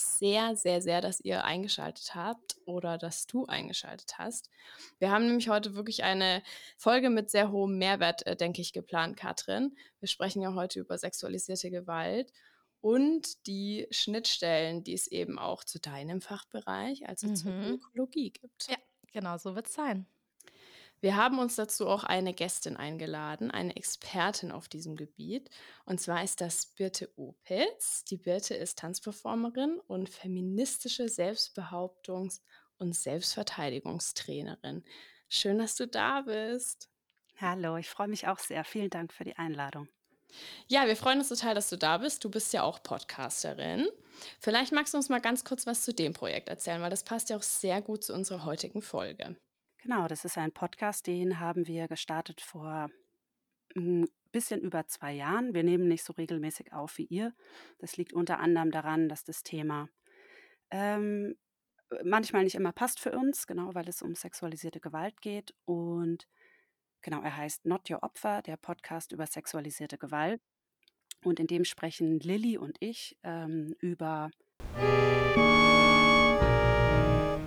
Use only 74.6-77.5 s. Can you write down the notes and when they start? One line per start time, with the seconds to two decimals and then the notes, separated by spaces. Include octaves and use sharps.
74.76 B2 G4 G#4 D5
75.37 D#3 A#3 D4 G#4 D5 C#6
76.41 A#1 B2 F3 A#4
76.86 D#3